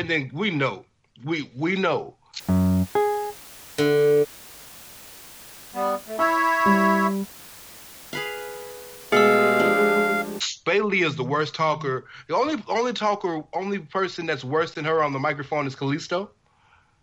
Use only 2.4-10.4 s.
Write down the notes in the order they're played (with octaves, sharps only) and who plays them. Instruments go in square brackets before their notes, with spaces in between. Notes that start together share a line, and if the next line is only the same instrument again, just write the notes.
[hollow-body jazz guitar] F#2
G#4
[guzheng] D3
[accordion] G3 B3
A3
[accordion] E4 C#5 E5 [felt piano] E6
[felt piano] G3
[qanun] G#4 B4 F5
[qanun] B2 A3 [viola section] G#3 G4 [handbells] G#4 E6 [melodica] F5
[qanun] F3 D4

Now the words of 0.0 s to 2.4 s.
And then we know, we we know,